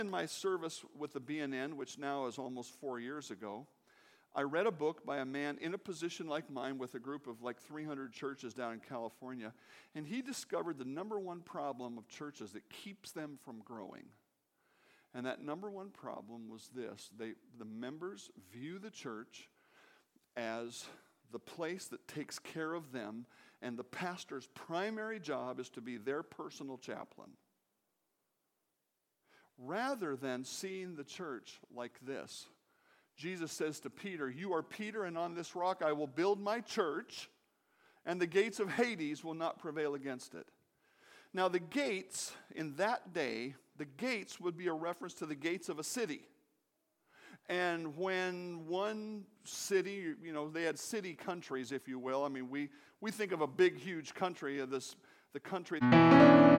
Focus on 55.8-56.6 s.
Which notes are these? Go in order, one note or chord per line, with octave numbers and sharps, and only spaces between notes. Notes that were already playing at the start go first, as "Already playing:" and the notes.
Already playing: B2
B2 E3 E4
C#4
B2 D4